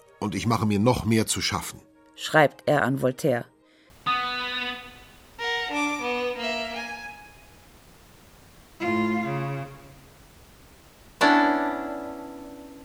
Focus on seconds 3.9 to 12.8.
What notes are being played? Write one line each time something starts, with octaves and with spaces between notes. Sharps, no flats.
B3 D#6
A#4 F#5
D4 D6
B3
A#3 E5
G#5
A2 F4
C#3
B3 C#4 D4 E4 D5